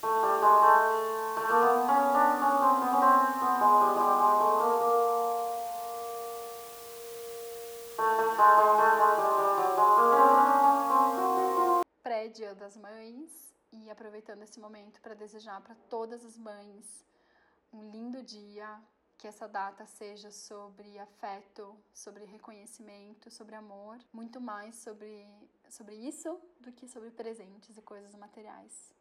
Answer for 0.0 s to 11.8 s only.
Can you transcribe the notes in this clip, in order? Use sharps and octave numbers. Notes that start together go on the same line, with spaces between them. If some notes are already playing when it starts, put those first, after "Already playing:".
A3
G3
G#3
A3
A3
A#3
B3
C#4
D4
C#4
C4
B3
C#4
C4
B3
G#3
G3
G3 G#3
G#3
A3
A#3
A#3
A3
A3
G#3
G#3
A3
G#3
G3
G3
F#3
G#3
A#3
C4 C#4
D4
C#4
C#4
C4
F#4
F#4
F4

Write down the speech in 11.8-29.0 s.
pré-dia das mães. E aproveitando esse momento para desejar para todas as mães um lindo dia, que essa data seja sobre afeto, sobre reconhecimento, sobre amor, muito mais sobre, sobre isso do que sobre presentes e coisas materiais.